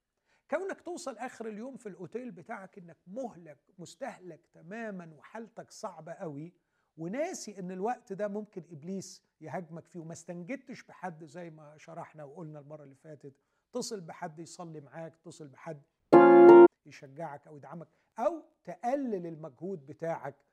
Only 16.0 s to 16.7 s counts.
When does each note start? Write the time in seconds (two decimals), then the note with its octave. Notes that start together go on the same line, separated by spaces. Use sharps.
16.12 F3 A#3 C#4 F4 F5
16.49 A#4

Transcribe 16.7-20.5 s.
يشجعك أو يدعمك أو تقلل المجهود بتاعك